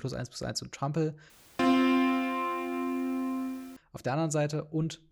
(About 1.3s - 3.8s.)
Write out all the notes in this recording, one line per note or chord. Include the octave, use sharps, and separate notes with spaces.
C4 F4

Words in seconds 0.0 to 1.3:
plus eins plus eins und Trample